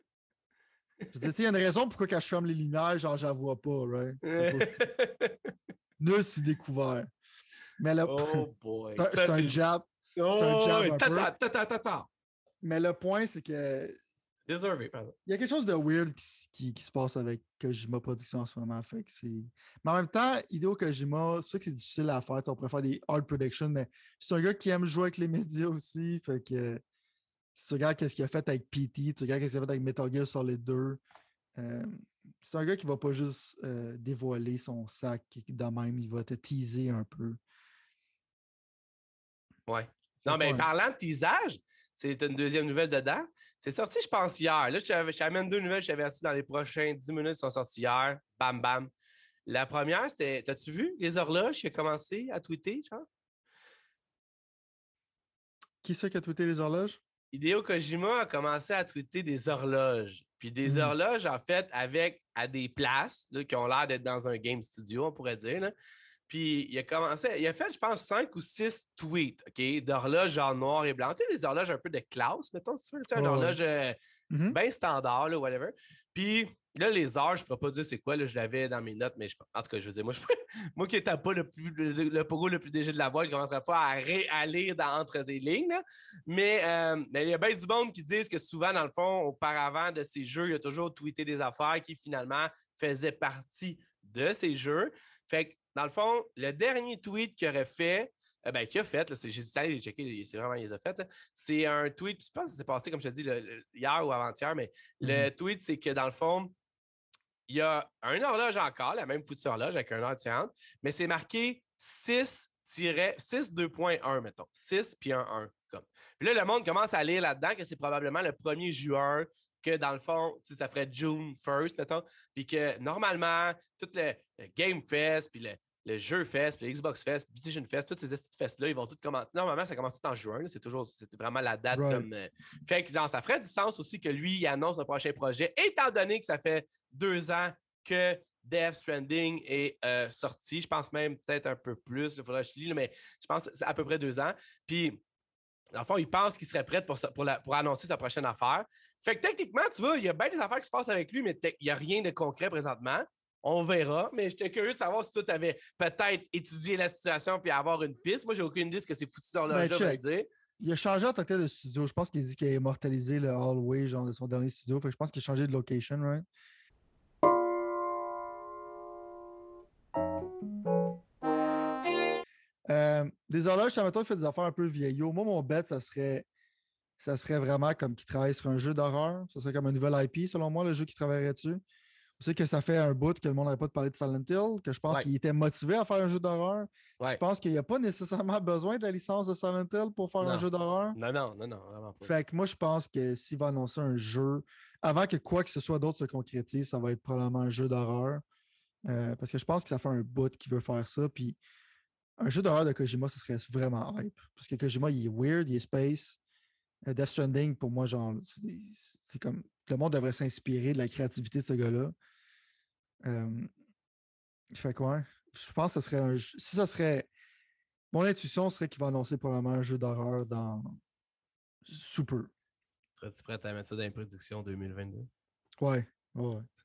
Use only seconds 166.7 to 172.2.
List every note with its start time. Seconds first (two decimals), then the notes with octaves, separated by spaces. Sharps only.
167.23 F4 G#4 D5 F5 B5 C6
169.94 F2 D#4 C#5 E5 G#5 A#5
170.22 F#4
170.42 G#3
170.65 F3 A4 B4 C#5 G#5
171.23 D#3 C4 D#4
171.85 D#2 F4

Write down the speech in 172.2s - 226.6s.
Euh, des horloges, ça qu'il fait des affaires un peu vieillots. Moi, mon bet, ça serait, ça serait vraiment comme qu'il travaille sur un jeu d'horreur. Ça serait comme un nouvel IP, selon moi, le jeu qu'il travaillerait dessus. Je sais que ça fait un bout que le monde n'avait pas de parler de Silent Hill, que je pense qu'il était motivé à faire un jeu d'horreur. Je pense qu'il n'y a pas nécessairement besoin de la licence de Silent Hill pour faire un jeu d'horreur. Non, non, non, non, vraiment pas. Fait que moi, je pense que s'il va annoncer un jeu avant que quoi que ce soit d'autre se concrétise, ça va être probablement un jeu d'horreur. Euh, parce que je pense que ça fait un bout qui veut faire ça. Puis un jeu d'horreur de Kojima, ce serait vraiment hype. Parce que Kojima, il est weird, il est space. Euh, Death Stranding, pour moi, genre, c'est comme. Le monde devrait s'inspirer de la créativité de ce gars-là. Euh, fait quoi? Je pense que ce serait un. Si ça serait. Mon intuition serait qu'il va annoncer probablement un jeu d'horreur dans Super. Serais-tu prêt à mettre ça dans les productions 2022? Ouais, ouais.